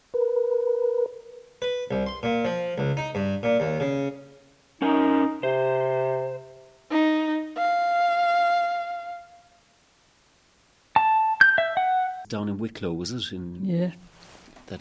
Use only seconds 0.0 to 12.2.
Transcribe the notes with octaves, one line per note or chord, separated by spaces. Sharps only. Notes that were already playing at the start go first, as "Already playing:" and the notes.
A#4 B4
B4
C2
C6
A#2
F3
C#2
D#4
G2
A#2
D#2
C#3
C#4 D#4 A#4 G#5
C3 C5
D#4
F5
A5
G6
E5
F#5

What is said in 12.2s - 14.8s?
down in Wicklow, was it in Yeah. that